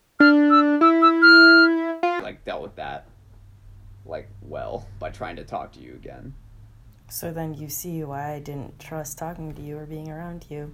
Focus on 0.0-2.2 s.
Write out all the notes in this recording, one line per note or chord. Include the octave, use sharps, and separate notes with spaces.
D4 F6
E6
E4 E6
E6
F6
F4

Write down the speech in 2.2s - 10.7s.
like dealt with that like well by trying to talk to you again. So then you see why I didn't trust talking to you or being around you.